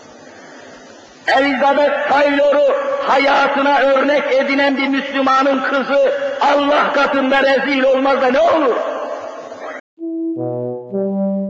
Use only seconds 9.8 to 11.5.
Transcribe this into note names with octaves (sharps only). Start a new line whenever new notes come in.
E4
B2
G3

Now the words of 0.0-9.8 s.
Elizabeth Taylor'u hayatına örnek edinen bir Müslümanın kızı Allah katında rezil olmaz da ne olur?